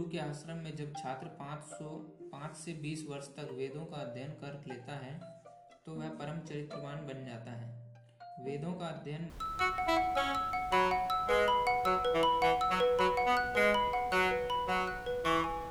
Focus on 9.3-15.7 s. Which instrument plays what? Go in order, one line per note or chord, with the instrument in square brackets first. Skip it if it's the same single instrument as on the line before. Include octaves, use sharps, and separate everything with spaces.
[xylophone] E6
[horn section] F#4 [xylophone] E6
[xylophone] F#5
[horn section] E4
[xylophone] F#5
[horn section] C#4 [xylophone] E6
[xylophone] E6
F#5
[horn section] F#3 [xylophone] B5
[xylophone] F#5
E6
[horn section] G#3 [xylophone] B4
[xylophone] B5
F#5
[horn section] F#3 [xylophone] E6
[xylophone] B4
[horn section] E3
[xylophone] B5
[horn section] E3 [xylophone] F#5
[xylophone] E6
[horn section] F#3
[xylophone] B4
[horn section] F#3 [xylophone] B5
[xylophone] F#5
[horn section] B3
[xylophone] F#6
[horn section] G#3 [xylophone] B4
[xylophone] B5
F#5
[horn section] F#3 [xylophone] F#6
[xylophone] B4
B5
[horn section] F#3 [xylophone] F#5
[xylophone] F#6
B4
[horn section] E3 [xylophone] C#6
[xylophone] G#5